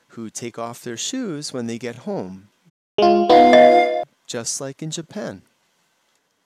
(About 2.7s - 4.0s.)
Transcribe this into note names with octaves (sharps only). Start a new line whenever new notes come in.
G#3 F4
B3 D#4 F4 F5
D#5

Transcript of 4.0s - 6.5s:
just like in Japan.